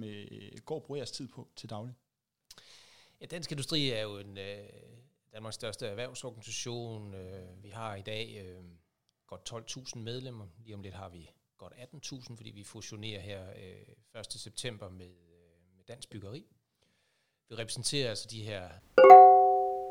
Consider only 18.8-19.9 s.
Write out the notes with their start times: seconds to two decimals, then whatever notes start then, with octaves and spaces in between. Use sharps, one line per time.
18.98 C5
19.04 G4
19.10 F#5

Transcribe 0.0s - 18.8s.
øh, går og bruger jeres tid på til daglig? Ja, Dansk Industri er jo en øh, Danmarks største erhvervsorganisation. Øh, vi har i dag... Øh, godt 12.000 medlemmer. Lige om lidt har vi godt 18.000, fordi vi fusionerer her øh, 1. september med, øh, med Dansk Byggeri. Vi repræsenterer altså de her